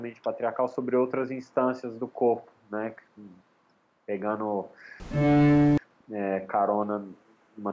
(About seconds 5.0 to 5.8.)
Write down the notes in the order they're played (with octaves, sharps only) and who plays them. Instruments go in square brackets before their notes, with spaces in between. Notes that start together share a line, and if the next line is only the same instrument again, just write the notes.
[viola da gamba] D3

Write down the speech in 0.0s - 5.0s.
mente patriarcal sobre outras instâncias do corpo né pegando